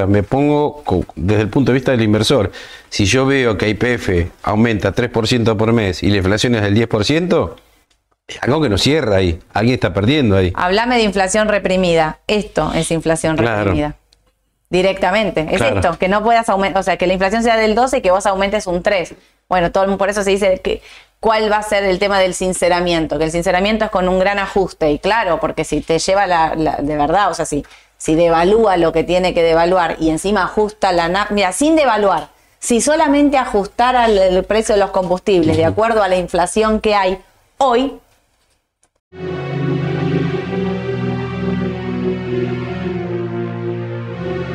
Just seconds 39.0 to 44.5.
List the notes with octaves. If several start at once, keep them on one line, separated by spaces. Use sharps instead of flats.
F2 C#3 E3 F#4
G4
E2 B2 F#3 G4
E2 B2 F#3 F#4
F4
A#2 F3
E2 C3 F3 F#4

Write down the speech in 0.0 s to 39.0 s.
Me pongo desde el punto de vista del inversor. Si yo veo que IPF aumenta 3% por mes y la inflación es del 10%, es algo que no cierra ahí. Alguien está perdiendo ahí. Hablame de inflación reprimida. Esto es inflación Claro. reprimida. Directamente. Es Claro. esto, que no puedas aumentar, o sea, que la inflación sea del 12 y que vos aumentes un 3. Bueno, todo, por eso se dice que cuál va a ser el tema del sinceramiento, que el sinceramiento es con un gran ajuste. Y claro, porque si te lleva la, la- de verdad, o sea, si, si devalúa lo que tiene que devaluar y encima ajusta la... na- Mira, sin devaluar, si solamente ajustara el, el precio de los combustibles de acuerdo a la inflación que hay hoy,